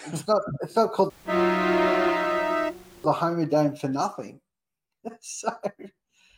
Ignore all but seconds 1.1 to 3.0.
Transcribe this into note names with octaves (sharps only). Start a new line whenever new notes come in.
F#3 D#4 F4 E5